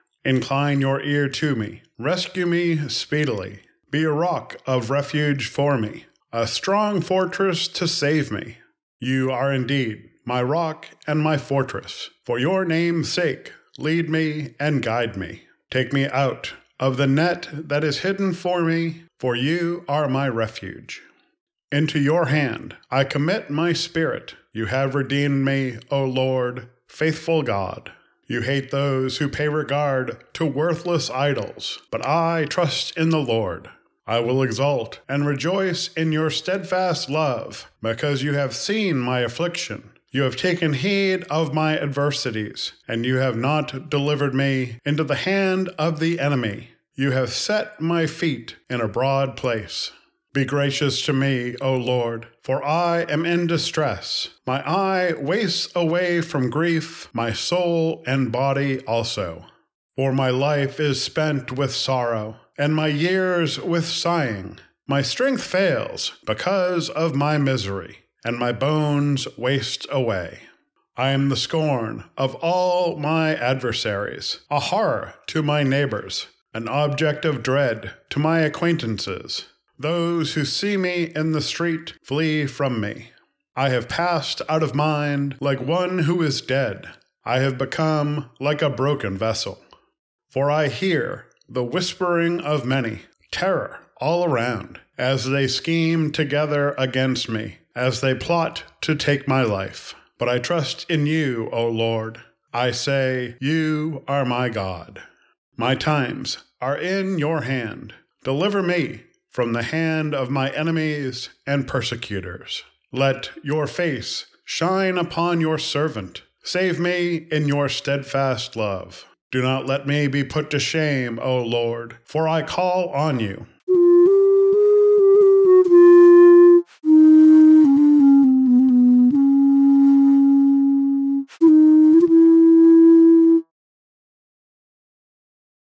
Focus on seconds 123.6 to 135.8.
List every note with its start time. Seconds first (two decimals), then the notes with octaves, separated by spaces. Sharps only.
123.68 F#4
123.76 F4
124.07 G4
124.54 G#4
124.99 G4
125.16 G#4
125.22 G4
125.46 F#4
125.65 F#4
125.69 F4
126.85 D#4
127.65 C#4
127.77 D4
128.00 C#4
128.24 C4
128.47 B3
128.59 C4
128.70 B3
129.12 D4
129.16 C#4
131.41 E4
131.48 D#4
131.94 E4
132.01 F4
132.08 E4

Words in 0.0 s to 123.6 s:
Incline your ear to me. Rescue me speedily. Be a rock of refuge for me a strong fortress to save me. You are indeed my rock and my fortress. For your name's sake, lead me and guide me. Take me out of the net that is hidden for me, for you are my refuge. Into your hand I commit my spirit. You have redeemed me, O Lord, faithful God. You hate those who pay regard to worthless idols, but I trust in the Lord. I will exult and rejoice in your steadfast love, because you have seen my affliction. You have taken heed of my adversities, and you have not delivered me into the hand of the enemy. You have set my feet in a broad place. Be gracious to me, O Lord, for I am in distress. My eye wastes away from grief, my soul and body also. For my life is spent with sorrow, and my years with sighing. My strength fails because of my misery, and my bones waste away. I am the scorn of all my adversaries, a horror to my neighbors, an object of dread to my acquaintances. Those who see me in the street flee from me. I have passed out of mind like one who is dead. I have become like a broken vessel. For I hear the whispering of many, terror all around, as they scheme together against me, as they plot to take my life. But I trust in you, O Lord. I say, You are my God. My times are in your hand. Deliver me from the hand of my enemies and persecutors. Let your face shine upon your servant. Save me in your steadfast love. Do not let me be put to shame, O Lord, for I call on you.